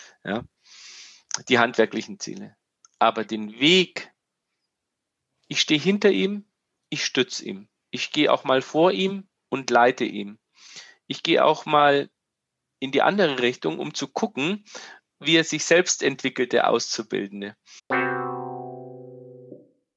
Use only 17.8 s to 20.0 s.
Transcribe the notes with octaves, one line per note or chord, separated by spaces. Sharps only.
C3 B3 C4 F#4